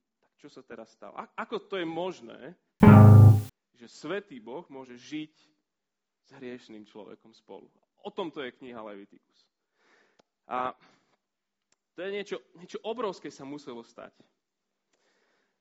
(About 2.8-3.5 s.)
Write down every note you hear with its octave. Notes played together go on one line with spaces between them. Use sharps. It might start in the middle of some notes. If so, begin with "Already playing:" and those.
G#2 C3 G#3